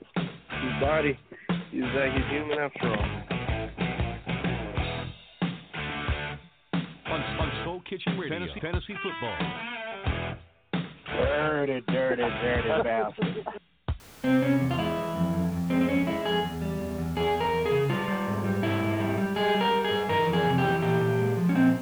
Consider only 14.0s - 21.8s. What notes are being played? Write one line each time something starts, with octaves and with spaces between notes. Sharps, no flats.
C3 C4
C3 C#4
E2
F4
G#3 E4
E3
F2
F2
F2
G#3 C4
C4
F2 C#4
G#3 E4
F2 G#4
E2
G3
E2
E2
E2 G#4
E2
A#4
E2
G#4
C#3
G3 F4
G3
G#2
G3
G#2 E4
G#2
G3
G3
G3 G#4
G3
A#4
G3
G#4
G2
E3 A#4
F2
G#4
C3
G4
E3
A#2 G4
A#2
G#3
F3
C#4
A#2 C4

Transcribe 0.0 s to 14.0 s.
His body. He's uh, he's human after all. On, on Soul Kitchen Radio, Fantasy, Fantasy Football. Dirty, dirty, dirty bastard.